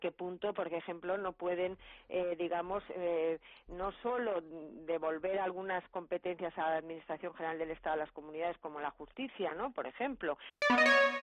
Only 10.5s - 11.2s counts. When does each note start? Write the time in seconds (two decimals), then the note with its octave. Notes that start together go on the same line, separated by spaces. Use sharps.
10.62 D5
10.70 B3
10.78 D#5
10.86 C#5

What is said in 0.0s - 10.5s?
qué punto, por ejemplo, no pueden, eh, digamos, eh, no solo devolver algunas competencias a la Administración General del Estado a las comunidades como la justicia, ¿no? Por ejemplo,